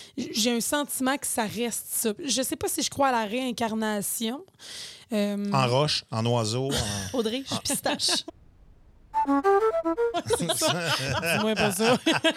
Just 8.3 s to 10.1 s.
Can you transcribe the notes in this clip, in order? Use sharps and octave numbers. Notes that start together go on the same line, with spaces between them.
A5
C#4
G4
A4
E5
E4
A#4